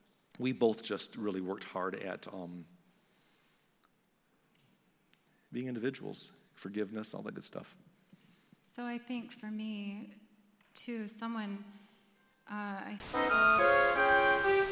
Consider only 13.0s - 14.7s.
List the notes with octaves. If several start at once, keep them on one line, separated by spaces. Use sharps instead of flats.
B3 C#4 D#4 A4 C5 D#5
A3 D#6 F6
F4 G#4 C5 C#5
C#4 F4 G#4 C#5 G5
G4